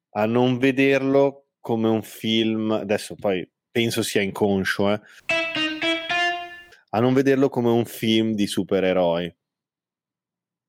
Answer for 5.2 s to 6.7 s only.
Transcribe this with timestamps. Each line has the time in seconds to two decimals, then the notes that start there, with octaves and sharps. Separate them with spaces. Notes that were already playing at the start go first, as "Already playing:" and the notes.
5.31 E4
5.57 D#4
5.83 E4
6.10 F4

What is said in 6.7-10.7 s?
a non vederlo come un film di supereroi.